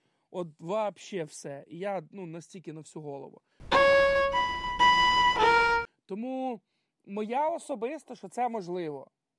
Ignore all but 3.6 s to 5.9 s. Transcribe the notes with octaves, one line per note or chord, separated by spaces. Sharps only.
C#5
B5
B5
A#4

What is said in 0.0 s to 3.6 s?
От взагалі все. І я ну, настільки на всю голову.